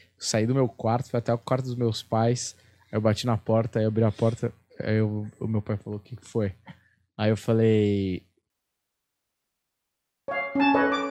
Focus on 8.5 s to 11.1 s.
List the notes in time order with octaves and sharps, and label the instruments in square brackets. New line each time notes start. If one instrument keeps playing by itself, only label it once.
[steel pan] C#5 F5
C#4 A5
A4 B4 C#5 D#5
D6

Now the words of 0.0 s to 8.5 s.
saí do meu quarto, fui até o quarto dos meus pais. Aí eu bati na porta, aí eu abri a porta. Aí eu- o meu pai falou: O que que foi? Aí eu falei,